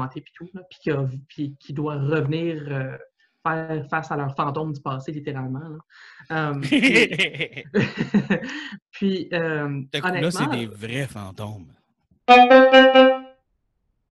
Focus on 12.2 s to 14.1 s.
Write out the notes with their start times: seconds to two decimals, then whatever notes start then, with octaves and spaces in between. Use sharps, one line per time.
12.29 B3
12.50 C4
12.73 C4
12.95 C4